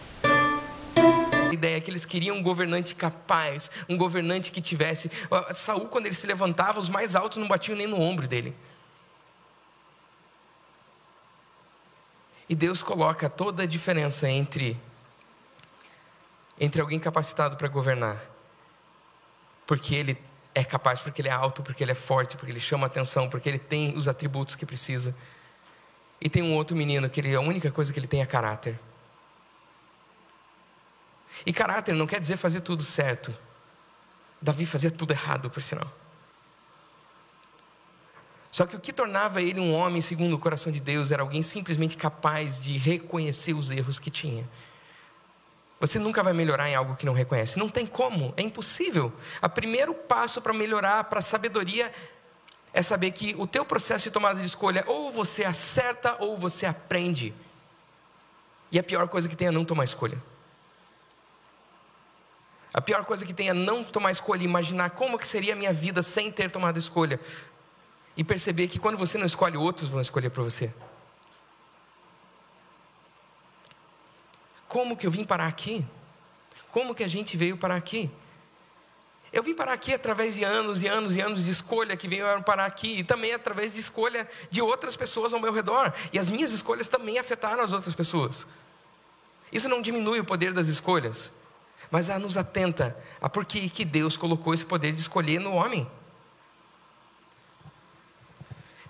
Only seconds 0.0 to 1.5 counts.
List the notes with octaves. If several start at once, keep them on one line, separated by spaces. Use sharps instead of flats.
D4
E4
D4